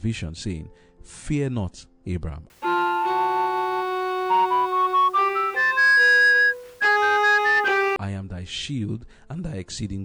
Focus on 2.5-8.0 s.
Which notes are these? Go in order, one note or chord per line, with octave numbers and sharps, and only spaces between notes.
F4 A5
F#4
A#5
B5
C#6
C#6
G4 D6
E6
C5 A6
G#6
B4
G#4 G#6
G6
G#6
A6
G4 G6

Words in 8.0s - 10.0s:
I am thy shield and thy exceeding